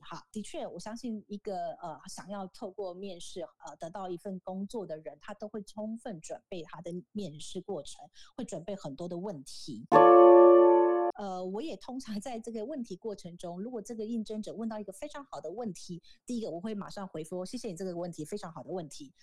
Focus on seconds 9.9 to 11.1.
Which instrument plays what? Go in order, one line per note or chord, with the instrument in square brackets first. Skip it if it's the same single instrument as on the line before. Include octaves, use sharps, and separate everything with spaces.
[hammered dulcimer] F4 A4 C#5 D5